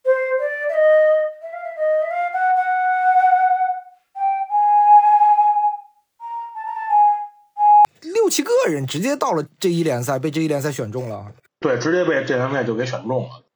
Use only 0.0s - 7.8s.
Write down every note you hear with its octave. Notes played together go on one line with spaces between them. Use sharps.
C5
D5
E5
D#5
E5
F5
E5
D#5
E5
F5
F#5
F#5
G5
G#5
A#5
A5
A#5
A5
G#5
G#5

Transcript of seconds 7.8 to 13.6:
六七个人直接到了这一联赛，被这一联赛选中了。对，直接被这联赛就给选中了。